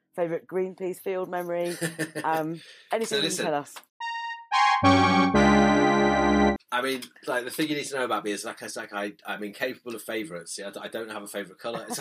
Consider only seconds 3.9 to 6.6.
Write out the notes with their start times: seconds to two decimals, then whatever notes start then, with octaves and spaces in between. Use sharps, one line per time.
4.00 A#5
4.51 G5 G#5 A#5 C6 C#6
4.82 G2 F#3 C#4 G5 C#6 D6
5.33 C#2 G#3 D4 F4 G5 B6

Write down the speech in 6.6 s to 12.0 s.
I mean, like the thing you need to know about me is like, it's like I, I'm incapable of favourites. Yeah, I don't have a favourite colour.